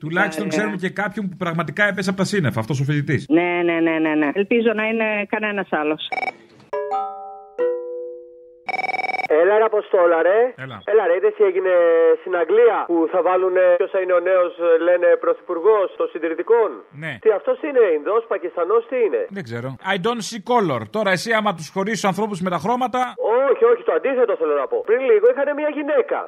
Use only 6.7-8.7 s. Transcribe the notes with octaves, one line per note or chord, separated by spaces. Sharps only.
G#4 D5 B5
G5 D#6 E6
F4 B4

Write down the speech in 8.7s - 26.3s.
Έλα, ρε Αποστόλα, ρε. Έλα. Έλα, ρε, είδες τι έγινε στην Αγγλία που θα βάλουν ποιος θα είναι ο νέος, λένε, πρωθυπουργός των συντηρητικών; Ναι. Τι αυτός είναι, Ινδός, Πακιστανός, τι είναι; Δεν ξέρω. I don't see color. Τώρα εσύ, άμα τους χωρίσει του ανθρώπους με τα χρώματα. Όχι, όχι, το αντίθετο θέλω να πω. Πριν λίγο είχαν μια γυναίκα.